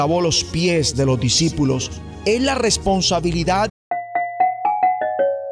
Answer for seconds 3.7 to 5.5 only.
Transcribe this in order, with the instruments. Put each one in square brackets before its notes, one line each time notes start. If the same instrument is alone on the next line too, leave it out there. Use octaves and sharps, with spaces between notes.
[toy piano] F5
F5
F#5
G#5
F#5
D#5
C#5